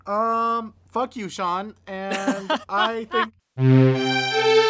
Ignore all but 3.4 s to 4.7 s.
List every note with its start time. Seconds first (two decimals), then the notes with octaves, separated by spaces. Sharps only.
3.56 C3
3.92 G5
4.29 A4